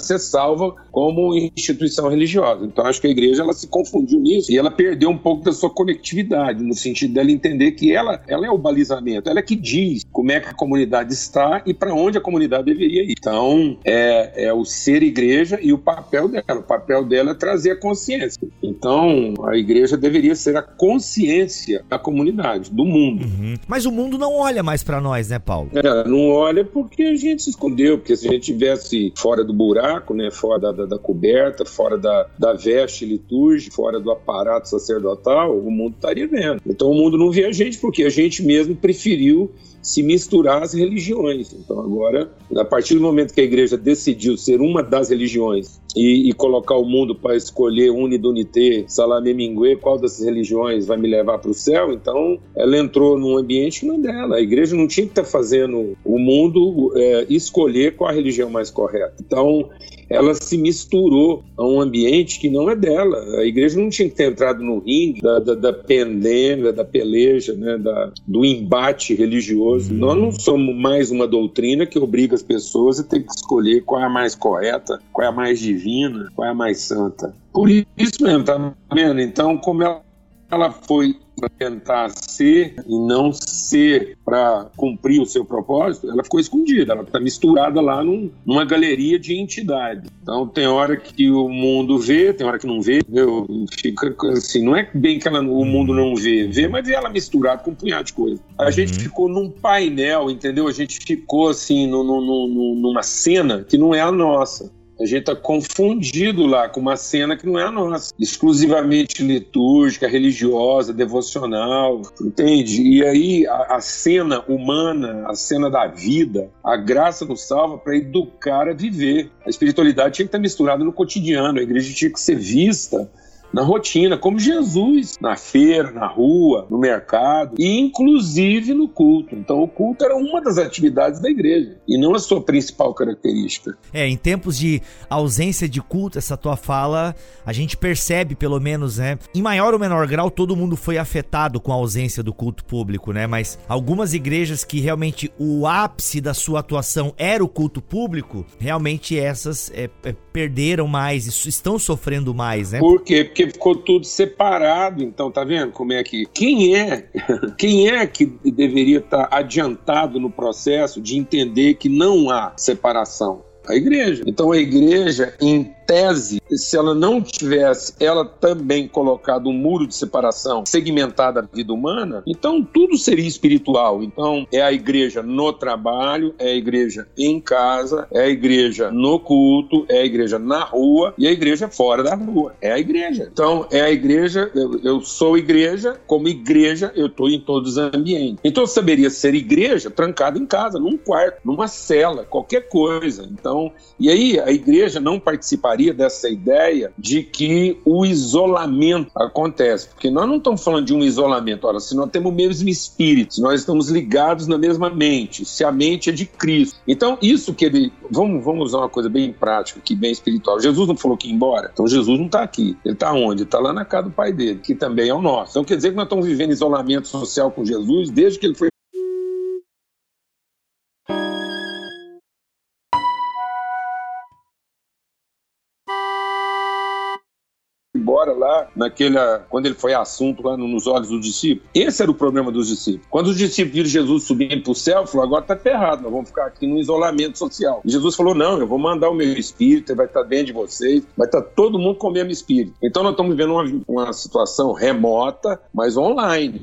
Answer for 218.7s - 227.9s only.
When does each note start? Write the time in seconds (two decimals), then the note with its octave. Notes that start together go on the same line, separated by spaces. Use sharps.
218.94 F#4
221.09 G3 D#4 F4 G#6
222.93 B5
223.36 F#5
225.88 G4 B5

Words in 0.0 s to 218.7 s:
ser salva como instituição religiosa. Então, acho que a igreja ela se confundiu nisso e ela perdeu um pouco da sua conectividade, no sentido dela entender que ela, ela é o balizamento, ela é que diz como é que a comunidade está e para onde a comunidade deveria ir. Então, é, é o ser igreja e o papel dela. O papel dela é trazer a consciência. Então, a igreja deveria ser a consciência da comunidade, do mundo. Uhum. Mas o mundo não olha mais para nós, né, Paulo? É, não olha porque a gente se escondeu, porque se a gente estivesse fora do buraco, né, fora da, da, da coberta, fora da, da veste litúrgica, fora do aparato sacerdotal, o mundo estaria vendo. Então o mundo não vê a gente porque a gente mesmo preferiu se misturar as religiões. Então, agora, a partir do momento que a igreja decidiu ser uma das religiões e, e colocar o mundo para escolher unidunité, salame mingue, qual dessas religiões vai me levar para o céu, então ela entrou num ambiente que não é dela. A igreja não tinha que estar tá fazendo o mundo é, escolher qual a religião mais correta. Então, ela se misturou a um ambiente que não é dela. A igreja não tinha que ter entrado no ringue da, da, da pendenga, da peleja, né, da, do embate religioso. Hum. Nós não somos mais uma doutrina que obriga as pessoas a ter que escolher qual é a mais correta, qual é a mais divina, qual é a mais santa. Por isso mesmo, tá vendo? Então, como ela, ela foi para tentar ser e não ser para cumprir o seu propósito, ela ficou escondida, ela está misturada lá num, numa galeria de entidade. Então tem hora que o mundo vê, tem hora que não vê, entendeu? Fica assim, não é bem que ela, o mundo não vê, vê, mas vê ela misturada com um punhado de coisa. A uhum. gente ficou num painel, entendeu? A gente ficou assim no, no, no, numa cena que não é a nossa. A gente está confundido lá com uma cena que não é a nossa, exclusivamente litúrgica, religiosa, devocional, entende? E aí a, a cena humana, a cena da vida, a graça nos salva para educar a viver. A espiritualidade tinha que estar misturada no cotidiano, a igreja tinha que ser vista na rotina, como Jesus, na feira, na rua, no mercado e inclusive no culto. Então o culto era uma das atividades da igreja e não a sua principal característica. É, em tempos de ausência de culto, essa tua fala, a gente percebe pelo menos, né? Em maior ou menor grau, todo mundo foi afetado com a ausência do culto público, né? Mas algumas igrejas que realmente o ápice da sua atuação era o culto público, realmente essas é, é, perderam mais, estão sofrendo mais, né? Por quê? Porque ficou tudo separado. Então, tá vendo como é que. Quem é? Quem é que deveria estar adiantado no processo de entender que não há separação? A igreja. Então a igreja, em tese, se ela não tivesse ela também colocado um muro de separação segmentada da vida humana, então tudo seria espiritual. Então é a igreja no trabalho, é a igreja em casa, é a igreja no culto, é a igreja na rua e a igreja fora da rua. É a igreja. Então é a igreja, eu, eu sou igreja, como igreja eu estou em todos os ambientes. Então eu saberia ser igreja trancada em casa, num quarto, numa cela, qualquer coisa. Então, e aí a igreja não participaria dessa ideia de que o isolamento acontece, porque nós não estamos falando de um isolamento, olha, se nós temos o mesmo espírito, se nós estamos ligados na mesma mente, se a mente é de Cristo. Então, isso que ele. Vamos, vamos usar uma coisa bem prática aqui, bem espiritual. Jesus não falou que ia embora, então Jesus não está aqui. Ele está onde? Está lá na casa do pai dele, que também é o nosso. Então quer dizer que nós estamos vivendo isolamento social com Jesus desde que ele foi